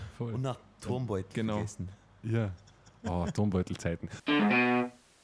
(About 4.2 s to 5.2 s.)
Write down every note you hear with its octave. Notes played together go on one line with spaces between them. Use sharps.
D3
G#2
B2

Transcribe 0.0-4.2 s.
voll. Und nach Turmbeutel Genau. gegessen. Ja. Oh, Turmbeutelzeiten.